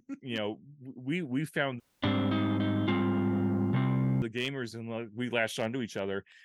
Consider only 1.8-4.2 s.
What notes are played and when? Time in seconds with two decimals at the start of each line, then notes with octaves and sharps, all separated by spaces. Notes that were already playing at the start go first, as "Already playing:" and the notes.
2.04 G#2 G3 C4 D4
2.31 D#4
2.60 D#4
2.87 G#2 G3 C4 F4
3.73 C3 G3 C4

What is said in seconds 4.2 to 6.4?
the gamers and we latched onto each other,